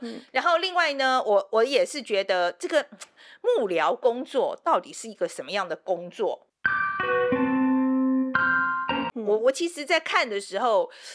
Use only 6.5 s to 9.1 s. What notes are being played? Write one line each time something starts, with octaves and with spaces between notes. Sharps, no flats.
D6 G6
F#4 B4
C4 A5
C6 F6 G6
A#3 C#4 C5 A#5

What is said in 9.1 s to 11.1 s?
嗯、我我其实，在看的时候，